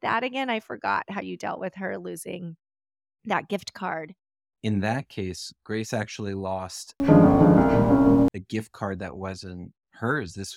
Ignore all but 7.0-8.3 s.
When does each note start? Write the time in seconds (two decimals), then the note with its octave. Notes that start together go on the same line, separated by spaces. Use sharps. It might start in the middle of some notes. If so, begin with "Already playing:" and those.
Already playing: C#4
7.08 G2 D3 F3 G#3
7.24 G1
7.40 G2 D3 F3 G#3
7.57 C2
7.73 A#2 G3
7.90 C2 C#4
8.06 A#2 G3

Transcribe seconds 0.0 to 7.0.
that again? I forgot how you dealt with her losing that gift card. In that case, Grace actually lost